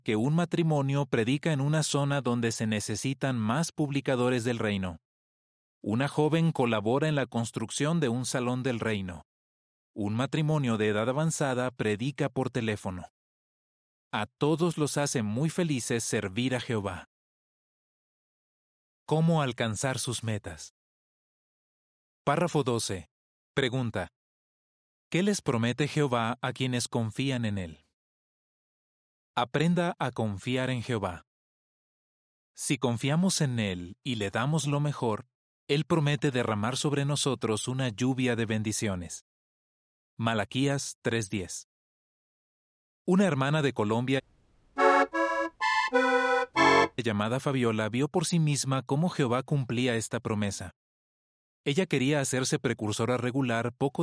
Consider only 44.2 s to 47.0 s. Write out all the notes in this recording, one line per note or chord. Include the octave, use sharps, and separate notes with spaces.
C#4 F#4 A4 C#5
E4 C#5
A5 B5 C6
C4 B4
F#2 C#3 E4 A5 C6 C#6